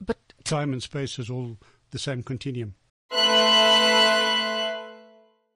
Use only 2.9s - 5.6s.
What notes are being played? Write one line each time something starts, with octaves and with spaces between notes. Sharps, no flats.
A3 B4 E5 C6 F#6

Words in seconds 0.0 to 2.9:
But Time and space is all the same continuum.